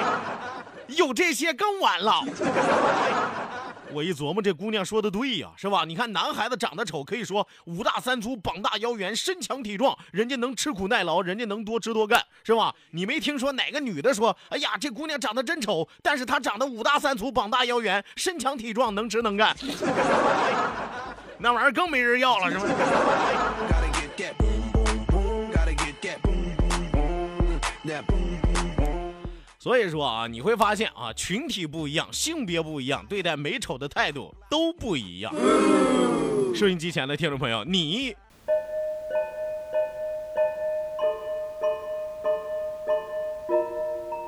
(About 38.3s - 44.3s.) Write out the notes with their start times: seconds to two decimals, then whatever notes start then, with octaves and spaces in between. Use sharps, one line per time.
38.48 C5 D#5 A5
39.10 C5 D#5 A5
39.73 C5 D#5 A5
40.36 C5 D#5 A5
40.99 A4 D#5 A5 C6
41.62 A4 D#5 A5 C6
42.24 A4 D#5 A5 C6
42.87 A4 D#5 A5 C6
43.49 F4 A#4 D#5 A#5
44.12 A#5